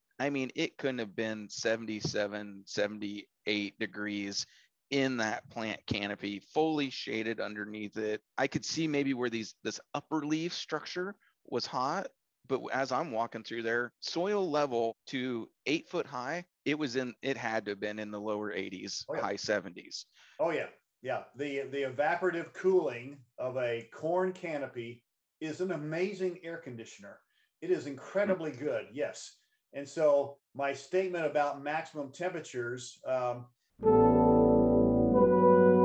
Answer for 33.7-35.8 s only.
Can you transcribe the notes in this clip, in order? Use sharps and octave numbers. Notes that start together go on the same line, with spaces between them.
A1 A2 G3 B3 A4
A4
G2 F#3 B3 B4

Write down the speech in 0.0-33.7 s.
I mean, it couldn't have been 77, 78 degrees in that plant canopy, fully shaded underneath it. I could see maybe where these this upper leaf structure was hot, but as I'm walking through there, soil level to eight foot high, it was in it had to have been in the lower 80s, oh, yeah. high 70s. Oh yeah. Yeah. The the evaporative cooling of a corn canopy is an amazing air conditioner. It is incredibly mm-hmm. good. Yes. And so my statement about maximum temperatures, um,